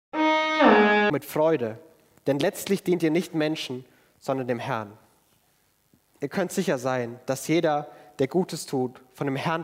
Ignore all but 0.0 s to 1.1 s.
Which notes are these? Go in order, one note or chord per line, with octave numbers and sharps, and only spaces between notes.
D#4
G#3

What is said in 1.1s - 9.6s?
mit Freude, denn letztlich dient ihr nicht Menschen, sondern dem Herrn. Ihr könnt sicher sein, dass jeder, der Gutes tut, von dem Herrn